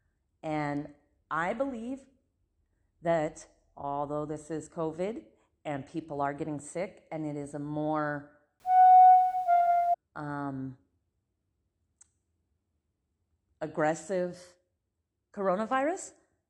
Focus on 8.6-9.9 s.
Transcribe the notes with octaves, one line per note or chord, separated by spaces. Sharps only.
F#5
F5
F5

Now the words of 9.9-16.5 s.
um, aggressive coronavirus,